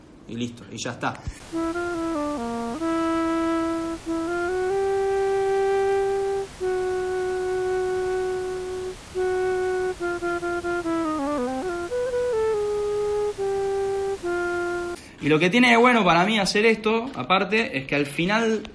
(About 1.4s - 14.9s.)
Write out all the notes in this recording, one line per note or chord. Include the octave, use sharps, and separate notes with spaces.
E4
F4
E4
D4
A#3
D#4
E4
E4
F4
F#4
G4
F#4
F#4
F4
F4
F4
F4
E4
D#4
C#4
D4
B3
C4
F#4
F4
B4
C5
B4
A4
G#4
G4
F4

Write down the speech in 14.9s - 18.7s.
Y lo que tiene de bueno para mí hacer esto, aparte, es que al final